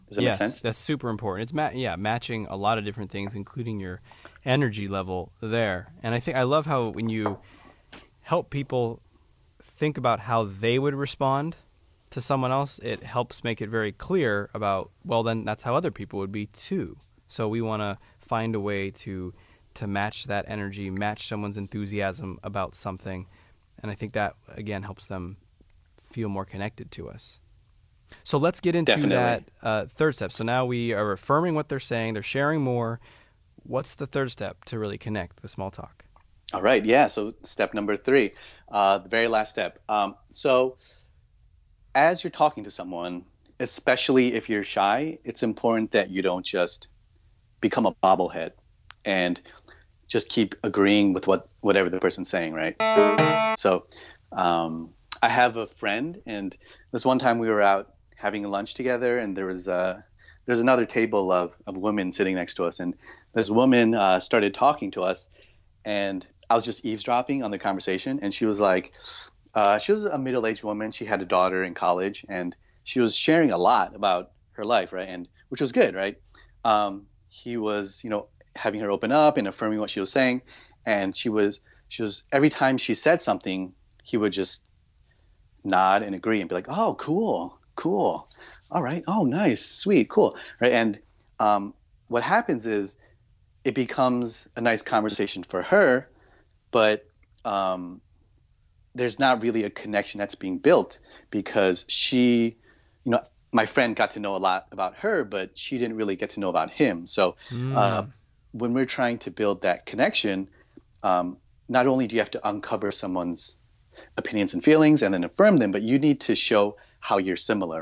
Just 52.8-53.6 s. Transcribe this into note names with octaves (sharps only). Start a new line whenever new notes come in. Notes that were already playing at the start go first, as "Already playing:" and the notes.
Already playing: A3
G#3 D#4
D#3 A3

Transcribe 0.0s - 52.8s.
Does that yes, make sense? That's super important. It's ma- yeah, matching a lot of different things, including your energy level there. And I think I love how when you help people think about how they would respond to someone else, it helps make it very clear about well, then that's how other people would be too. So we want to find a way to to match that energy, match someone's enthusiasm about something, and I think that again helps them feel more connected to us. So let's get into Definitely. that uh, third step. So now we are affirming what they're saying, they're sharing more. What's the third step to really connect the small talk? All right, yeah. So step number three, uh, the very last step. Um, so as you're talking to someone, especially if you're shy, it's important that you don't just become a bobblehead and just keep agreeing with what whatever the person's saying, right?